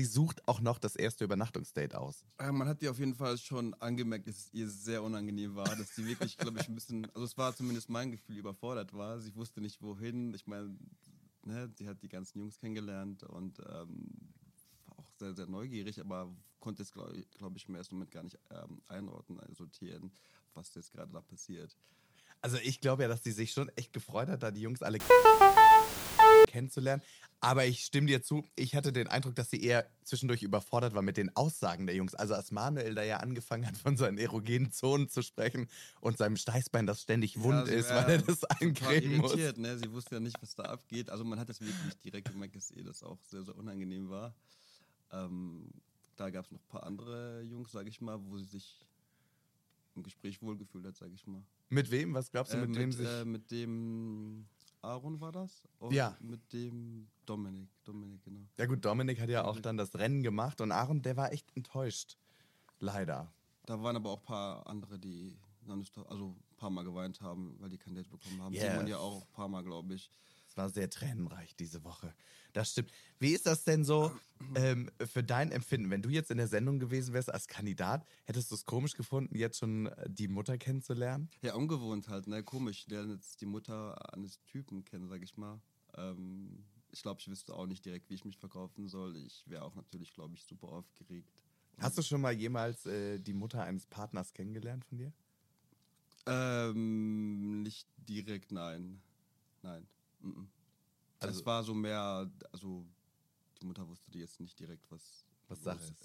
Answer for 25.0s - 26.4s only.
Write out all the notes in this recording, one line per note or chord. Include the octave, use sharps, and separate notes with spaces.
B4
A4
G4
A4
A4